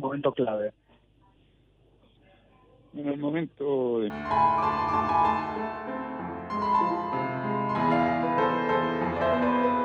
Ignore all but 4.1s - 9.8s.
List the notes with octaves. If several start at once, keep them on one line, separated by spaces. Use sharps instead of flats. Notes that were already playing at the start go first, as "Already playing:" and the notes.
Already playing: D2
C6
D2 G#5 B5
D6
D2 A5 C6
A5 C6
D6
D2 A5 C6
G#5 B5
A3 A5 C6
A3
C4
F2
G#3 C6
B5
A5 C6
F3
C3
G#3
C6
E2 G#5 B5
D5 F5
E2
B4
E2 A4 C5
E2 A4 C5
F2
D5
C5 E5
B3 C5
B4 D5
B4